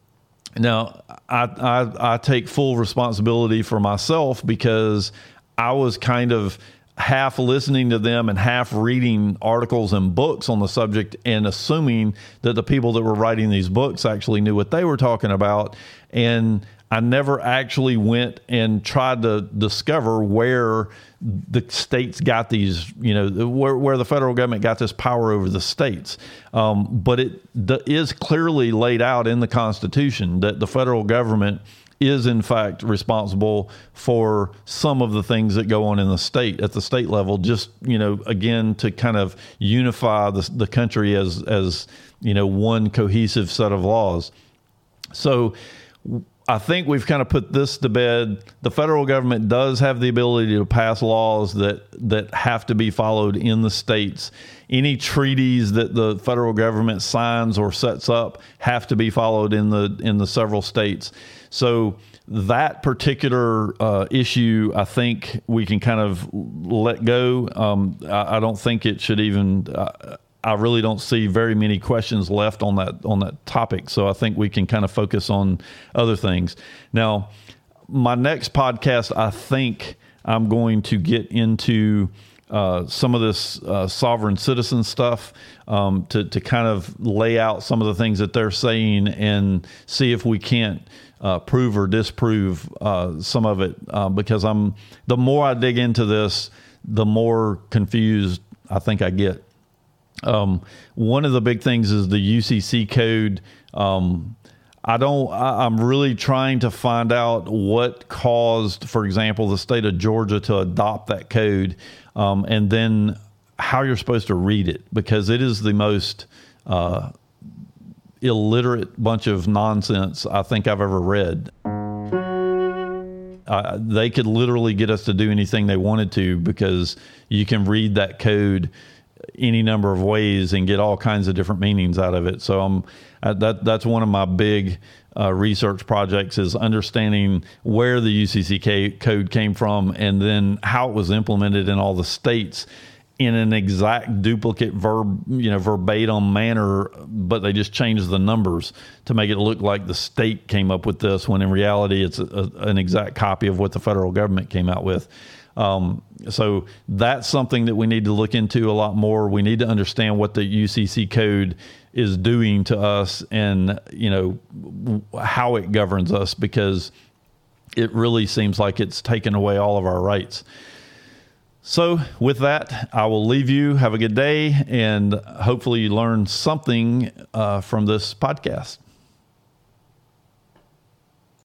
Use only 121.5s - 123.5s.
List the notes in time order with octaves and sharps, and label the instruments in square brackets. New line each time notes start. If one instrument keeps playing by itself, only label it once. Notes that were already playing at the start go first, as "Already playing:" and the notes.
[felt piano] G#2
[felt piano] F#3 [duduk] F#4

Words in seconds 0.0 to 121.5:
Now, I, I, I take full responsibility for myself because I was kind of half listening to them and half reading articles and books on the subject and assuming that the people that were writing these books actually knew what they were talking about. And I never actually went and tried to discover where the states got these, you know, where, where the federal government got this power over the states. Um, but it is clearly laid out in the Constitution that the federal government is in fact responsible for some of the things that go on in the state at the state level just you know again to kind of unify the, the country as as you know one cohesive set of laws. So I think we've kind of put this to bed. The federal government does have the ability to pass laws that that have to be followed in the states. Any treaties that the federal government signs or sets up have to be followed in the in the several states. So that particular uh, issue, I think we can kind of let go. Um, I, I, don't think it should even. Uh, I really don't see very many questions left on that on that topic. So I think we can kind of focus on other things. Now, my next podcast, I think I'm going to get into uh, some of this uh, sovereign citizen stuff um, to to kind of lay out some of the things that they're saying and see if we can't. Uh, prove or disprove uh, some of it uh, because I'm the more I dig into this, the more confused I think I get. Um, one of the big things is the UCC code. Um, I don't. I, am really trying to find out what caused, for example, the state of Georgia to adopt that code, um, and then how you're supposed to read it because it is the most uh, illiterate bunch of nonsense I think I've ever read.